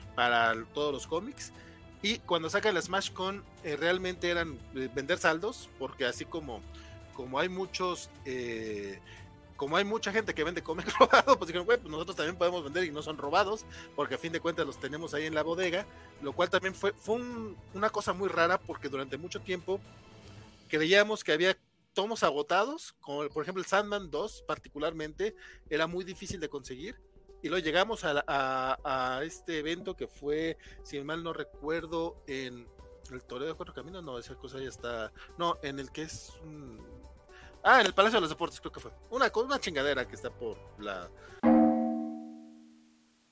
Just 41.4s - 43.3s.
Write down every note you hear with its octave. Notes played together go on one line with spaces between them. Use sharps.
A#3 D#4 C5 E5 F#5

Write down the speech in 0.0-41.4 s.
para todos los cómics. Y cuando sacan la Smash Con, eh, realmente eran eh, vender saldos, porque así como, como hay muchos eh, como hay mucha gente que vende cómics robados, pues dijeron, güey, pues nosotros también podemos vender y no son robados, porque a fin de cuentas los tenemos ahí en la bodega, lo cual también fue, fue un, una cosa muy rara, porque durante mucho tiempo creíamos que había tomos agotados, como por ejemplo el Sandman 2 particularmente, era muy difícil de conseguir, y luego llegamos a, a, a este evento que fue, si mal no recuerdo, en el Toreo de Cuatro Caminos, no, esa cosa ya está, no, en el que es un Ah, en el Palacio de los Deportes creo que fue. Una, una chingadera que está por la